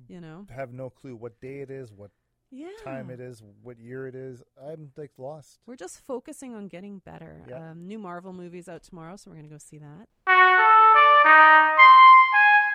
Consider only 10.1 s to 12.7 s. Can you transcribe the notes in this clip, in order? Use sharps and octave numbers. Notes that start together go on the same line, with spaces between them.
F#4
A4
D5
D#4
C6
G#5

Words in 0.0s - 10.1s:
You know? have no clue what day it is, what Yeah. time it is, what year it is. I'm like lost. We're just focusing on getting better. Yeah. Um, new Marvel movies out tomorrow, so we're going to go see that.